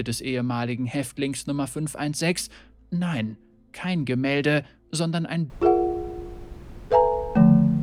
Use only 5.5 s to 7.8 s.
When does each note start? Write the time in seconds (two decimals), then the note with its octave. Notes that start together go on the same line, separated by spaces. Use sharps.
5.62 F4 G#4 A#4 E5 F#5
6.91 A4 B4 E5 G#5 A#5
7.35 D3 D#3 F3 A3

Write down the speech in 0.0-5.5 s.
des ehemaligen Häftlings Nummer 516 Nein, kein Gemälde, sondern ein